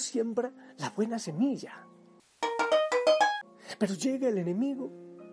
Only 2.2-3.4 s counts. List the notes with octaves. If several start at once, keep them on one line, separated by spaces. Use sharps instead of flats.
A#4
A#4
D#5
B4
D#5
G#5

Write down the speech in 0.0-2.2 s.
siembra la buena semilla